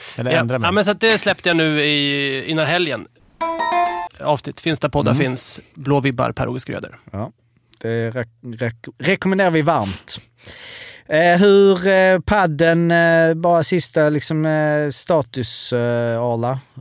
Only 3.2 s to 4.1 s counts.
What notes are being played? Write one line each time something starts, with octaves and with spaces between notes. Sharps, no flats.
E4
A#5
F4
A5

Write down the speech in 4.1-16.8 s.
Avsnitt finns där poddar Mm. finns. Blå vibbar, Per-Ove Skröder. Det re re rekommenderar vi varmt. Eh, hur eh, padden, eh, bara sista liksom, eh, status, eh, Arla?